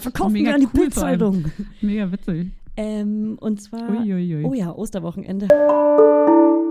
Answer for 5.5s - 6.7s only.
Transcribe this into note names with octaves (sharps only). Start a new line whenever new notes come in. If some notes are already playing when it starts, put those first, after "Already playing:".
Already playing: D4 D5
B5
A4
E4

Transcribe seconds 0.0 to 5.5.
verkaufen Mega an die cool. Bildzeitung. Mega witzig. Ähm, und zwar, Uiuiui. oh ja, Osterwochenende